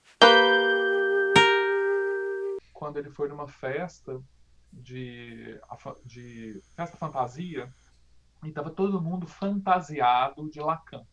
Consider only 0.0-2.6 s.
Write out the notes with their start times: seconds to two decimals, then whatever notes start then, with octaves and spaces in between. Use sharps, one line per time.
0.22 A#3 G4 B4 G6
1.36 A#4